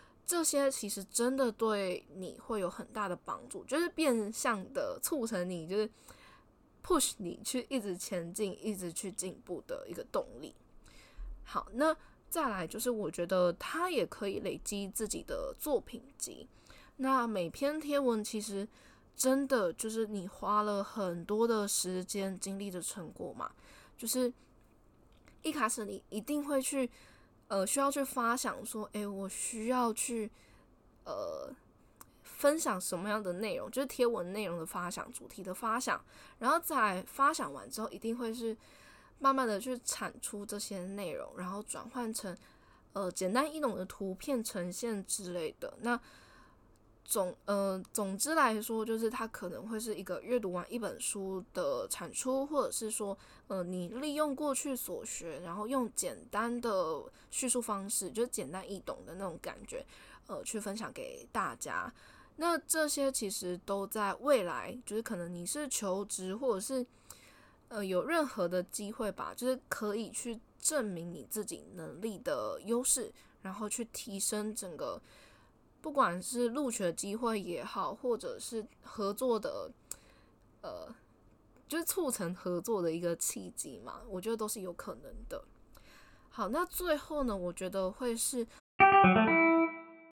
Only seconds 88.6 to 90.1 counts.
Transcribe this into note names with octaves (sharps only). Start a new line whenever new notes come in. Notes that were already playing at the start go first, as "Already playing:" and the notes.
G4
G4
F#3
A3
E4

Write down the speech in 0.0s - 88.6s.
这些其实真的对你会有很大的帮助，就是变相的促成你，就是 push 你去一直前进，一直去进步的一个动力。好，那再来就是我觉得它也可以累积自己的作品集。那每篇贴文其实真的就是你花了很多的时间精力的成果嘛，就是一开始你一定会去呃需要去发想说，诶，我需要去呃。分享什么样的内容，就是贴文内容的发想、主题的发想，然后在发想完之后，一定会是慢慢的去产出这些内容，然后转换成呃简单易懂的图片呈现之类的。那总呃总之来说，就是它可能会是一个阅读完一本书的产出，或者是说呃你利用过去所学，然后用简单的叙述方式，就是简单易懂的那种感觉，呃去分享给大家。那这些其实都在未来，就是可能你是求职，或者是呃有任何的机会吧，就是可以去证明你自己能力的优势，然后去提升整个，不管是录取的机会也好，或者是合作的，呃，就是促成合作的一个契机嘛，我觉得都是有可能的。好，那最后呢？我觉得会是